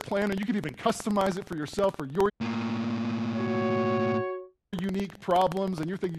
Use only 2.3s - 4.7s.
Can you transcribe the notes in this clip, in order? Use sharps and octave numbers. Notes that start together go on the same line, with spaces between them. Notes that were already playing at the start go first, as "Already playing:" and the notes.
A2 A#3
F#4 C#5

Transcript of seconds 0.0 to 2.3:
planner. You could even customize it for yourself for your